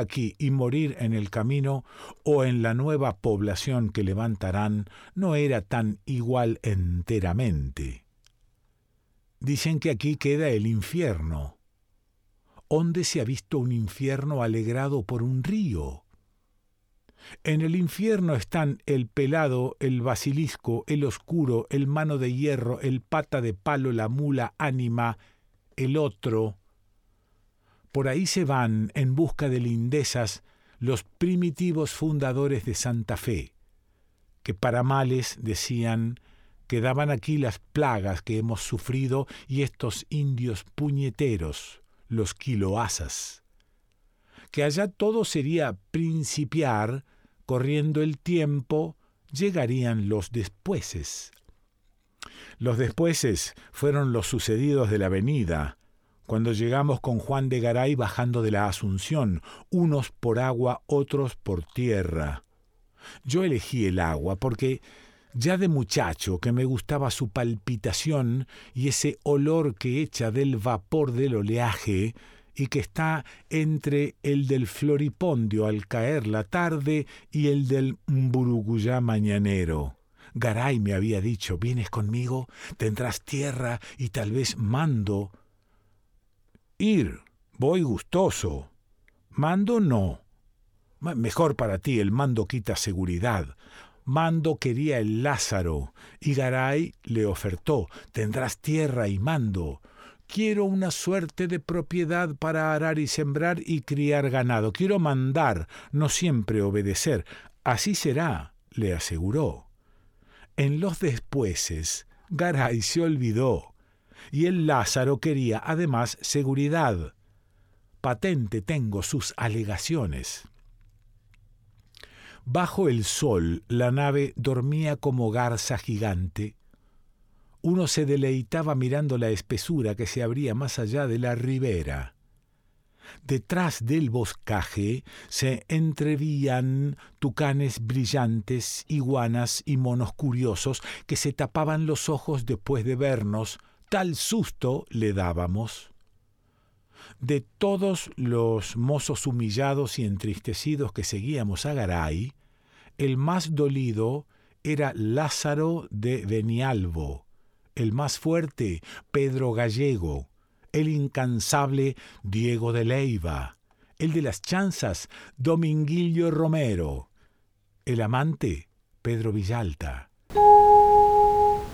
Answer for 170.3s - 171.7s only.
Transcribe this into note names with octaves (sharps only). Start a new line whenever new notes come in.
G#4 G#5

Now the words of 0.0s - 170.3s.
aquí y morir en el camino o en la nueva población que levantarán no era tan igual enteramente. dicen que aquí queda el infierno. ¿Dónde se ha visto un infierno alegrado por un río? En el infierno están el pelado, el basilisco, el oscuro, el mano de hierro, el pata de palo, la mula, ánima, el otro. Por ahí se van en busca de lindezas los primitivos fundadores de Santa Fe, que para males decían quedaban aquí las plagas que hemos sufrido y estos indios puñeteros, los quiloasas. Que allá todo sería principiar, corriendo el tiempo, llegarían los despuéses. Los despuéses fueron los sucedidos de la avenida, cuando llegamos con Juan de Garay bajando de la Asunción, unos por agua, otros por tierra. Yo elegí el agua porque ya de muchacho que me gustaba su palpitación y ese olor que echa del vapor del oleaje y que está entre el del floripondio al caer la tarde y el del mburuguyá mañanero. Garay me había dicho, vienes conmigo, tendrás tierra y tal vez mando. Ir, voy gustoso. Mando no. Mejor para ti, el mando quita seguridad. Mando quería el Lázaro, y Garay le ofertó, tendrás tierra y mando. Quiero una suerte de propiedad para arar y sembrar y criar ganado. Quiero mandar, no siempre obedecer. Así será, le aseguró. En los despuéses, Garay se olvidó, y el Lázaro quería además seguridad. Patente tengo sus alegaciones. Bajo el sol la nave dormía como garza gigante, uno se deleitaba mirando la espesura que se abría más allá de la ribera. Detrás del boscaje se entrevían tucanes brillantes, iguanas y monos curiosos que se tapaban los ojos después de vernos, tal susto le dábamos. De todos los mozos humillados y entristecidos que seguíamos a Garay, el más dolido era Lázaro de Benialvo, el más fuerte, Pedro Gallego, el incansable Diego de Leiva, el de las chanzas, Dominguillo Romero, el amante, Pedro Villalta,